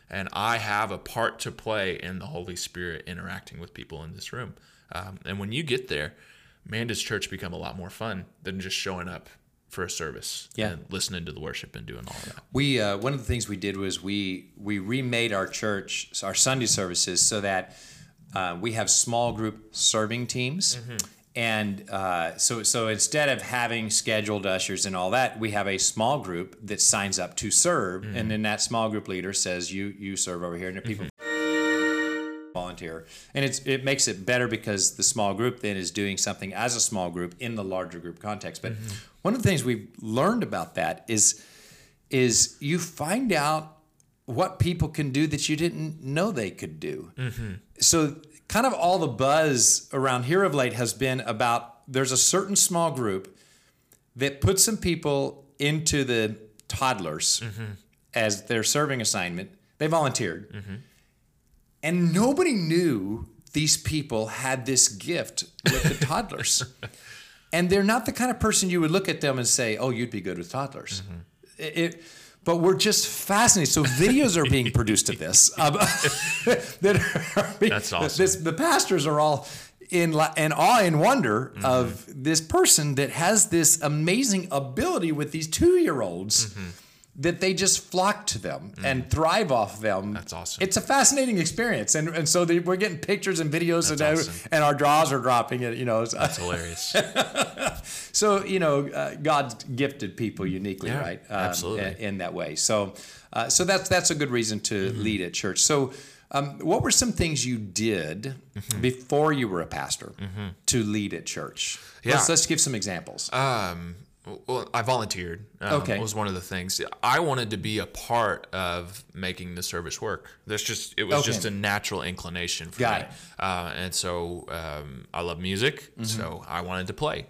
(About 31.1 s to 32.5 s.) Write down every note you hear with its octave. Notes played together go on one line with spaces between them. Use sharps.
D#4 A#4 D5 F#6 A#6